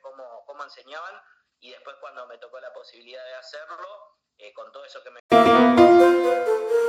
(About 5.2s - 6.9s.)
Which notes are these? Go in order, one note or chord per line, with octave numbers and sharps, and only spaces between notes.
A#3 E5
A#3
B3
F4 D#5
C5
B4
A4
A#4